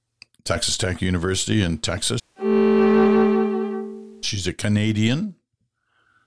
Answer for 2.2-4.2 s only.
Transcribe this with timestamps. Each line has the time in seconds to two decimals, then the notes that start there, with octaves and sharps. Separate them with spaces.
2.41 A3 G4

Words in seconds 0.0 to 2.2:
Texas Tech University in Texas.